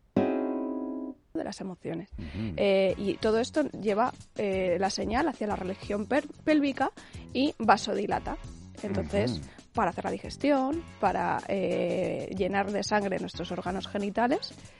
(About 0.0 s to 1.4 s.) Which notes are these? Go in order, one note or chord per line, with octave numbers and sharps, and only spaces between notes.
C4 C#4 D#4 E4 F#4 G#4